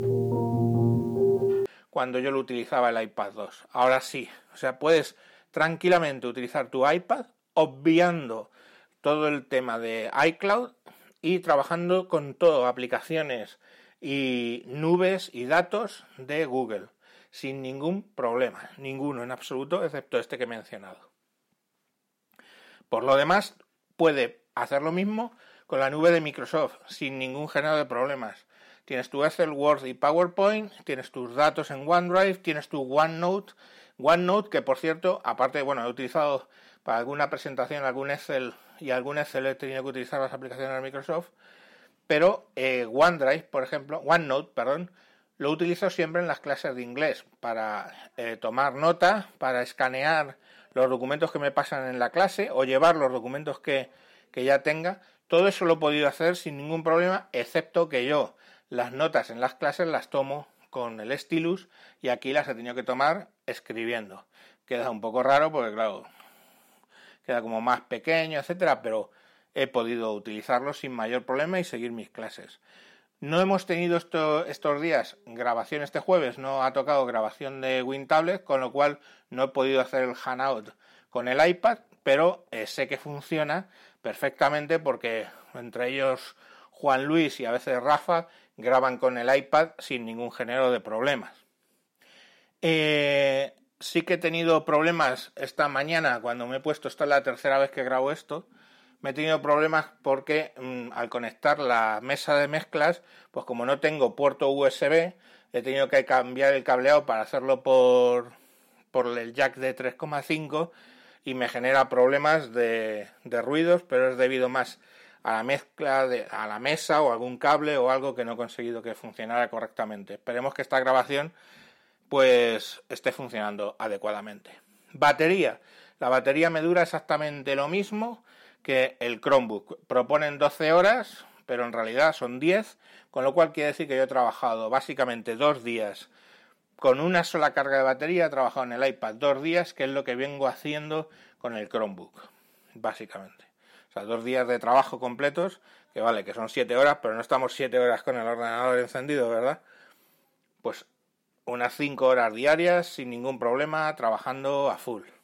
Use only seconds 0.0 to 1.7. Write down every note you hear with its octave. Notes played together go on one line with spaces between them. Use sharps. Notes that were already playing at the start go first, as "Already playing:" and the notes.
Already playing: A#2 G4
A#3
A#3
A#2
A#2
A#2
G4
G4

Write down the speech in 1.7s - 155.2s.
cuando yo lo utilizaba el iPad 2. Ahora sí, o sea, puedes tranquilamente utilizar tu iPad obviando todo el tema de iCloud y trabajando con todo, aplicaciones y nubes y datos de Google, sin ningún problema, ninguno en absoluto, excepto este que he mencionado. Por lo demás, puede hacer lo mismo con la nube de Microsoft, sin ningún género de problemas. Tienes tu Excel, Word y PowerPoint, tienes tus datos en OneDrive, tienes tu OneNote, OneNote que por cierto, aparte, bueno, he utilizado para alguna presentación algún Excel y algún Excel he tenido que utilizar las aplicaciones de Microsoft, pero eh, OneDrive, por ejemplo, OneNote, perdón, lo utilizo siempre en las clases de inglés para eh, tomar nota, para escanear los documentos que me pasan en la clase o llevar los documentos que, que ya tenga. Todo eso lo he podido hacer sin ningún problema, excepto que yo las notas en las clases las tomo con el stylus y aquí las he tenido que tomar escribiendo. Queda un poco raro porque claro, queda como más pequeño, etcétera, pero he podido utilizarlo sin mayor problema y seguir mis clases. No hemos tenido estos días grabación este jueves, no ha tocado grabación de WinTablet, con lo cual no he podido hacer el Hangout con el iPad, pero eh, sé que funciona perfectamente porque entre ellos Juan Luis y a veces Rafa graban con el iPad sin ningún género de problemas. Eh, sí que he tenido problemas esta mañana cuando me he puesto, esta es la tercera vez que grabo esto, me he tenido problemas porque mm, al conectar la mesa de mezclas, pues como no tengo puerto USB, he tenido que cambiar el cableado para hacerlo por, por el jack de 3,5 y me genera problemas de, de, ruidos, pero es debido más a la mezcla, de, a la mesa o algún cable o algo que no he conseguido que funcionara correctamente. Esperemos que esta grabación pues esté funcionando adecuadamente. Batería. La batería me dura exactamente lo mismo que el Chromebook. Proponen 12 horas, pero en realidad son 10, con lo cual quiere decir que yo he trabajado básicamente dos días con una sola carga de batería, he trabajado en el iPad dos días, que es lo que vengo haciendo con el Chromebook, básicamente. Sea, dos días de trabajo completos, que vale, que son 7 horas, pero no estamos 7 horas con el ordenador encendido, ¿verdad? Pues unas 5 horas diarias sin ningún problema, trabajando a full,